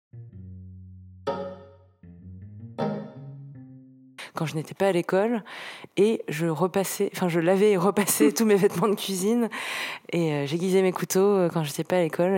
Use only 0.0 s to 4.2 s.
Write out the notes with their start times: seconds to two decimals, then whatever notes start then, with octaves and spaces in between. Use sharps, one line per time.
0.13 A#2
0.32 F#2
1.27 C#3 F#3 C#4 G#4
2.03 F2
2.22 F#2
2.41 G#2
2.60 A#2
2.78 D#2 C3 D#3 G#3
3.16 C#3
3.55 C3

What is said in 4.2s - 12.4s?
quand je n'étais pas à l'école. Et je repassais, enfin je lavais et repassais tous mes vêtements de cuisine. Et j'aiguisais mes couteaux quand j'étais pas à l'école.